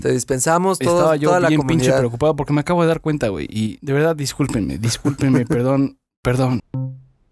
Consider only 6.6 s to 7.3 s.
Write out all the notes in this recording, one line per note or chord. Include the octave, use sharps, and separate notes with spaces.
C3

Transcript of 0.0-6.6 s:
Te dispensamos todos, Estaba yo toda la bien pinche comunidad. preocupado porque me acabo de dar cuenta, güey. Y de verdad, discúlpenme, discúlpenme, perdón, perdón.